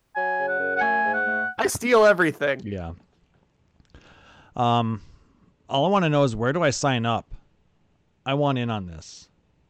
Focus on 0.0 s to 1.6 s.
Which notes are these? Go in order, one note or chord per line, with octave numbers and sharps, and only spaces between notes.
F#3 G#5
C#3
F#5
F#2
F#5
A3 G#5
G#2
F#5
A3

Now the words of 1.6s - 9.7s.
I steal everything. Yeah. Um, all I want to know is where do I sign up? I want in on this.